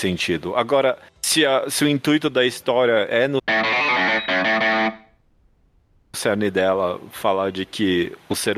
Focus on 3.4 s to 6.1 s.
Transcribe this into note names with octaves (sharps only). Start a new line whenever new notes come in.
A2
A2
B2
D3
B2
F#2
A2
F#2
A2
A2